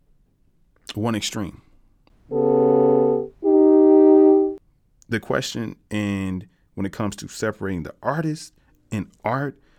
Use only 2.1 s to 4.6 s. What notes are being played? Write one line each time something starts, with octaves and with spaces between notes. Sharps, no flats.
C#3 B3 G4 A4
D#4 G4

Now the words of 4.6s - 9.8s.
The question, and when it comes to separating the artist and art,